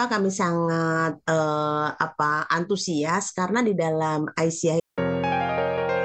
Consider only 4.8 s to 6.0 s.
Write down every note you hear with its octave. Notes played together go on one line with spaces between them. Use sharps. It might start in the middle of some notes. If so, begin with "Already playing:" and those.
F2 C3 F3 A#4 C#5
G#5
G5
F5
D#5
A#4 C#5
A#4 C#5
C5